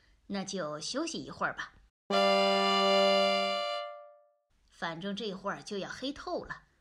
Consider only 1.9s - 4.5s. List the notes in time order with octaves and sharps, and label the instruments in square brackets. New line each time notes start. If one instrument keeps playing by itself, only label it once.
[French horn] G3 [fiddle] D5 F5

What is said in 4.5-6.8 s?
反正这会儿就要黑透了，